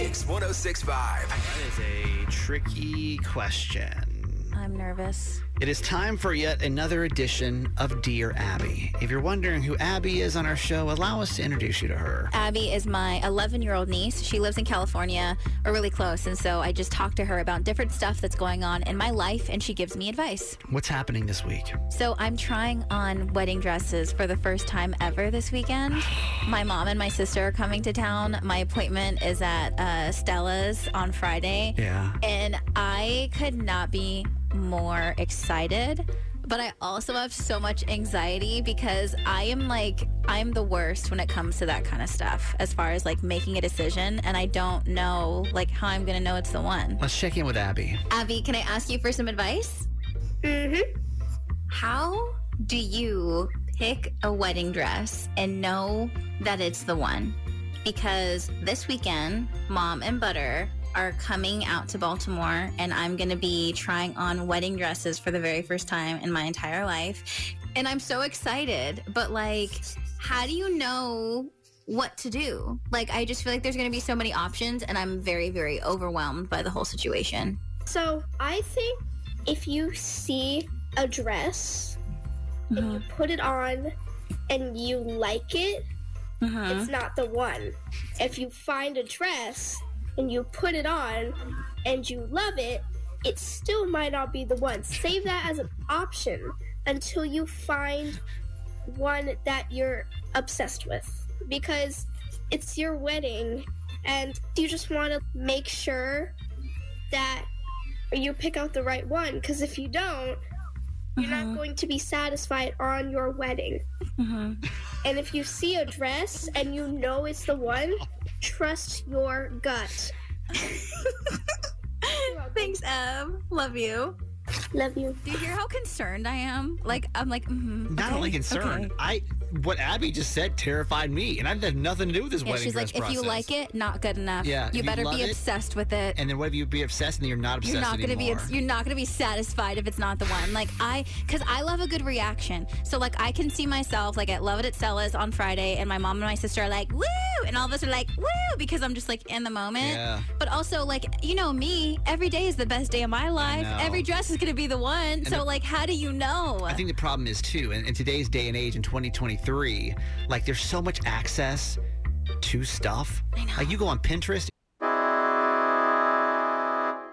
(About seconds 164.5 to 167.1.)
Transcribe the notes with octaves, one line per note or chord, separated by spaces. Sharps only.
C4 E4 F#4 G#4 D5 D#5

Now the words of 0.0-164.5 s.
Mix 1065. That is a tricky question. I'm nervous. It is time for yet another edition of Dear Abby. If you're wondering who Abby is on our show, allow us to introduce you to her. Abby is my 11 year old niece. She lives in California. We're really close. And so I just talk to her about different stuff that's going on in my life, and she gives me advice. What's happening this week? So I'm trying on wedding dresses for the first time ever this weekend. My mom and my sister are coming to town. My appointment is at uh, Stella's on Friday. Yeah. And I could not be more excited. But I also have so much anxiety because I am like, I'm the worst when it comes to that kind of stuff as far as like making a decision. And I don't know like how I'm going to know it's the one. Let's check in with Abby. Abby, can I ask you for some advice? Mm-hmm. How do you pick a wedding dress and know that it's the one? Because this weekend, mom and butter are coming out to Baltimore and I'm going to be trying on wedding dresses for the very first time in my entire life. And I'm so excited, but like, how do you know what to do? Like, I just feel like there's going to be so many options and I'm very, very overwhelmed by the whole situation. So I think if you see a dress and you uh-huh. put it on and you like it, uh-huh. it's not the one. If you find a dress and you put it on and you love it, it still might not be the one. Save that as an option until you find one that you're obsessed with because it's your wedding and you just want to make sure that you pick out the right one? Because if you don't you're not uh-huh. going to be satisfied on your wedding. Uh-huh. And if you see a dress and you know it's the one trust your gut Thanks, Em. Love you. love you Do you hear how concerned I am? Like, I'm like, mm-hmm. Not only concerned, I what Abby just said terrified me, and I've had nothing to do with this Yeah, wedding she's dress like, if you like it, not good enough. Yeah, you if you better love be it- obsessed with it. and then what if you be obsessed and then you're not obsessed you're not gonna be anymore? obs- you're not gonna be satisfied if it's not the one. Like I, because I love a good reaction. So like I can see myself like at Love It at Stella's on Friday, and my mom and my sister are like woo, and all of us are like woo because I'm just like in the moment. Yeah. But also like you know me, every day is the best day of my life. Every dress is gonna be the one. so the- like, how do you know? I think the problem is too, in, in today's day and age in 2023, like there's so much access to stuff. I know. Like you go on Pinterest,